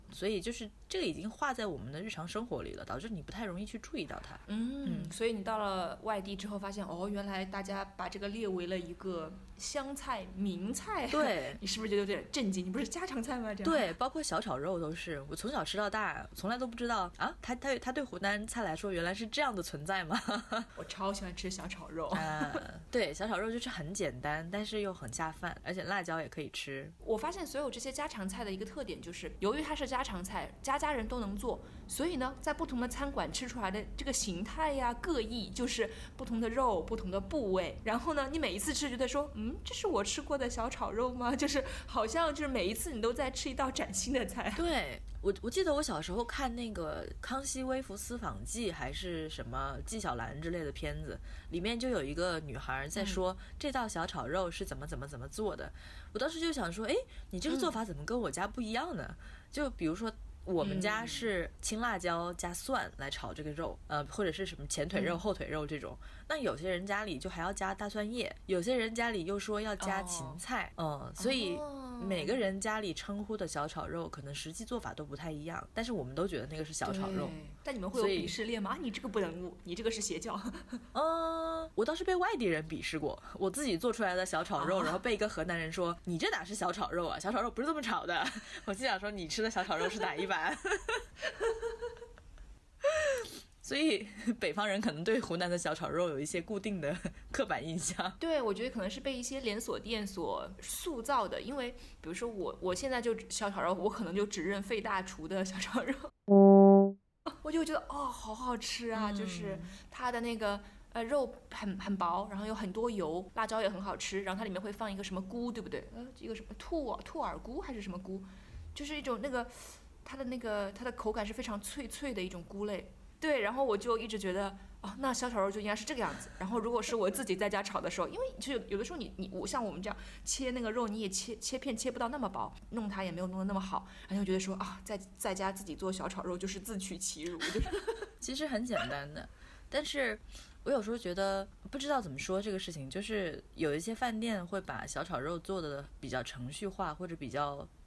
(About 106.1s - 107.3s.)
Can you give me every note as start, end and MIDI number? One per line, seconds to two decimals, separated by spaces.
106.30 106.87 55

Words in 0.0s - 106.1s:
所以就是这个已经化在我们的日常生活里了，导致你不太容易去注意到它。嗯，所以你到了外地之后，发现哦，原来大家把这个列为了。一个湘菜名菜，对 你是不是觉得有点震惊？你不是家常菜吗？这样对，包括小炒肉都是，我从小吃到大，从来都不知道啊。他他他对湖南菜来说，原来是这样的存在吗？我超喜欢吃小炒肉啊！对，小炒肉就是很简单，但是又很下饭，而且辣椒也可以吃。我发现所有这些家常菜的一个特点就是，由于它是家常菜，家家人都能做，所以呢，在不同的餐馆吃出来的这个形态呀各异，就是不同的肉、不同的部位，然后呢，你每一次。是觉得说，嗯，这是我吃过的小炒肉吗？就是好像就是每一次你都在吃一道崭新的菜。对我，我记得我小时候看那个《康熙微服私访记》还是什么纪晓岚之类的片子，里面就有一个女孩在说这道小炒肉是怎么怎么怎么做的。我当时就想说，哎，你这个做法怎么跟我家不一样呢？就比如说。我们家是青辣椒加蒜来炒这个肉，呃，或者是什么前腿肉、后腿肉这种。那有些人家里就还要加大蒜叶，有些人家里又说要加芹菜，嗯，所以每个人家里称呼的小炒肉可能实际做法都不太一样。但是我们都觉得那个是小炒肉。但你们会有鄙视链吗？你这个不能，你这个是邪教。嗯， 我倒是被外地人鄙视过，我自己做出来的小炒肉，然后被一个河南人说：“你这哪是小炒肉啊？小炒肉不是这么炒的。”我心想说：“你吃的小炒肉是哪一版？”所以北方人可能对湖南的小炒肉有一些固定的刻板印象。对，我觉得可能是被一些连锁店所塑造的。因为比如说我，我现在就小炒肉，我可能就只认费大厨的小炒肉，